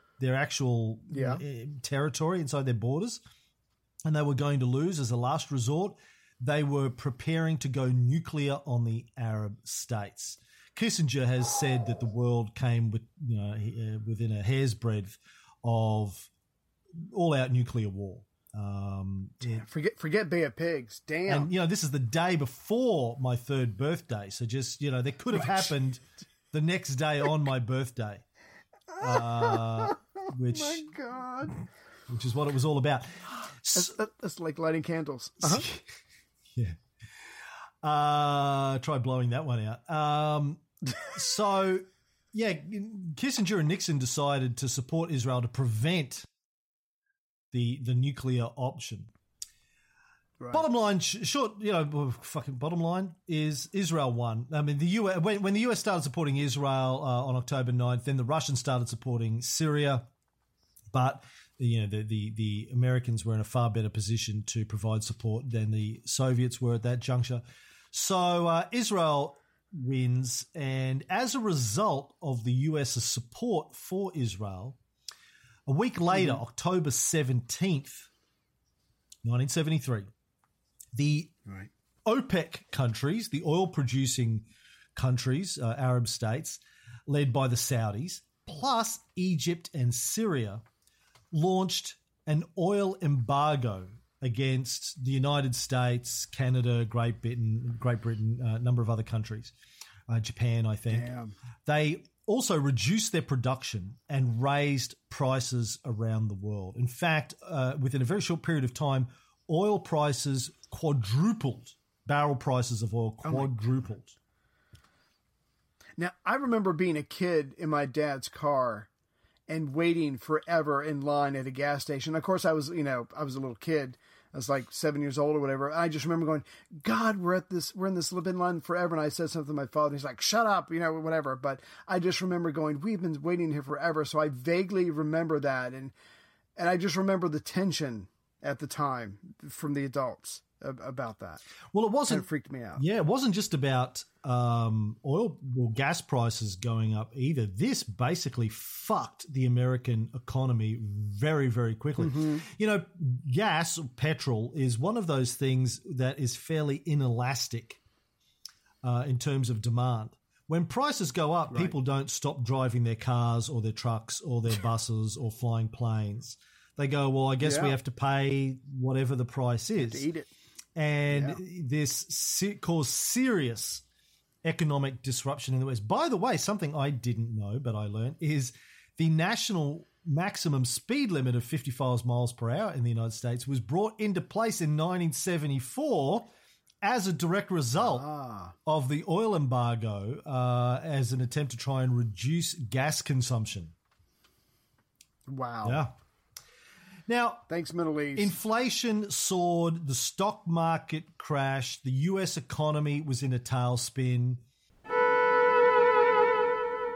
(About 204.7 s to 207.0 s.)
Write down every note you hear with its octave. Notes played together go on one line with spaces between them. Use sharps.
A4 B4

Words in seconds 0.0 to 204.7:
their actual Yeah. uh, territory inside their borders, and they were going to lose as a last resort, they were preparing to go nuclear on the Arab states. Kissinger has said that the world came with, you know, uh, within a hair's breadth of all-out nuclear war. Um, it- Forget forget Bay of Pigs. Damn. and you know, this is the day before my third birthday, so just you know, that could have happened the next day on my birthday, uh, which My God. which is what it was all about. That's, that's like lighting candles. Uh-huh. Yeah. Uh, try blowing that one out. Um, so, yeah, Kissinger and Nixon decided to support Israel to prevent the the nuclear option. Right. Bottom line, short, you know, fucking bottom line is Israel won. I mean, the US when, when the US started supporting Israel uh, on October 9th, then the Russians started supporting Syria, but you know the, the the Americans were in a far better position to provide support than the Soviets were at that juncture. So uh, Israel wins, and as a result of the US's support for Israel, a week later, October seventeenth, nineteen seventy three, the Right. OPEC countries, the oil producing countries, uh, Arab states, led by the Saudis, plus Egypt and Syria, launched an oil embargo against the United States, Canada, Great Britain, Great Britain, a number of other countries, uh, Japan, I think. Damn. They also reduced their production and raised prices around the world. In fact, uh, within a very short period of time, oil prices quadrupled. Barrel prices of oil quadrupled. Now, I remember being a kid in my dad's car and waiting forever in line at a gas station. Of course, I was, you know, I was a little kid. I was like seven years old or whatever. I just remember going, God, we're at this, we're in this bit line forever. And I said something to my father. He's like, shut up, you know, whatever. But I just remember going, we've been waiting here forever. So I vaguely remember that. And, and I just remember the tension at the time from the adults about that. Well, it wasn't of freaked me out. Yeah, it wasn't just about um, oil or gas prices going up either. This basically fucked the American economy very, very quickly. You know, gas or petrol is one of those things that is fairly inelastic uh, in terms of demand. When prices go up, people don't stop driving their cars or their trucks or their buses or flying planes. They go, well, I guess we have to pay whatever the price is To eat it. And this se- caused serious economic disruption in the West. By the way, something I didn't know but I learned is the national maximum speed limit of 55 miles per hour in the United States was brought into place in 1974 as a direct result of the oil embargo uh, as an attempt to try and reduce gas consumption. Wow. Yeah. Now, Thanks, Middle East. Inflation soared, the stock market crashed, the US economy was in a tailspin.